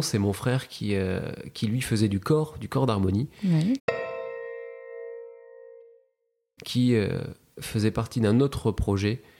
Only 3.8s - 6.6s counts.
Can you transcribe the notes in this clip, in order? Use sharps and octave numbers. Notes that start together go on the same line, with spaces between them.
A#4 C5 E5